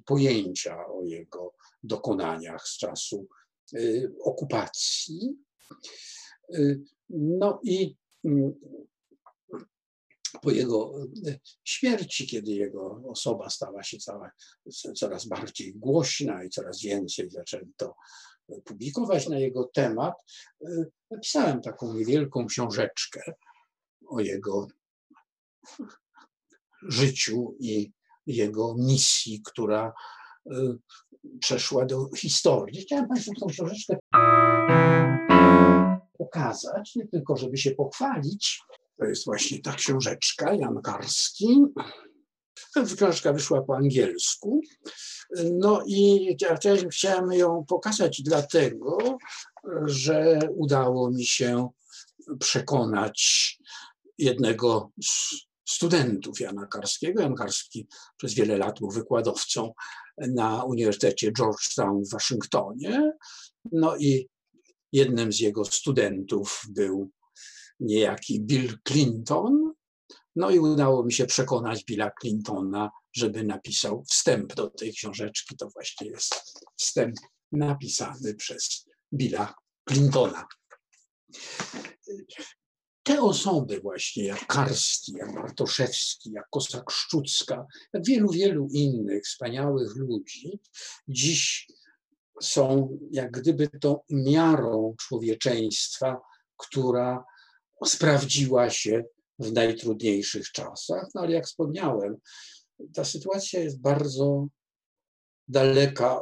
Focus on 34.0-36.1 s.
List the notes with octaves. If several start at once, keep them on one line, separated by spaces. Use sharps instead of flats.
A#2 E4 D#6 E6
C3 D#3 E3
F2 F#3 C#4 E5 B5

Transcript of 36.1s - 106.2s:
pokazać, nie tylko żeby się pochwalić. To jest właśnie ta książeczka, Jan Karski. Książka wyszła po angielsku. No i chciałem ją pokazać dlatego, że udało mi się przekonać jednego z studentów Jana Karskiego. Jan Karski przez wiele lat był wykładowcą na Uniwersytecie Georgetown w Waszyngtonie. No i jednym z jego studentów był niejaki Bill Clinton. No i udało mi się przekonać Billa Clintona, żeby napisał wstęp do tej książeczki. To właśnie jest wstęp napisany przez Billa Clintona. Te osoby właśnie, jak Karski, jak Bartoszewski, jak Kosak-Szczucka, jak wielu, wielu innych wspaniałych ludzi, dziś są jak gdyby to miarą człowieczeństwa, która sprawdziła się w najtrudniejszych czasach. No ale jak wspomniałem, ta sytuacja jest bardzo daleka